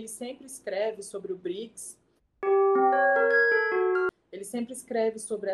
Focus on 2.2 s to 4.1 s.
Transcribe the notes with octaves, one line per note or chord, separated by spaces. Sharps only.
G4
C4
C#5
A#4
G#6
A4
F#4
F6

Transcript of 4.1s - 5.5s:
ele sempre escreve sobre a